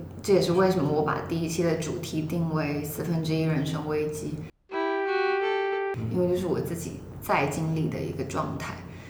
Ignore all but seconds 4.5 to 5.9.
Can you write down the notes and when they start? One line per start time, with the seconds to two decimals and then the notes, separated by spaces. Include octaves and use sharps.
4.71 E4 G4
5.06 F#4
5.42 A4